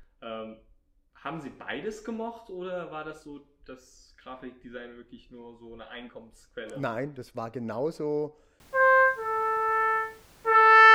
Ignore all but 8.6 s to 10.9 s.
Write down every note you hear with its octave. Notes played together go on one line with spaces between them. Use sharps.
C5
A4
A4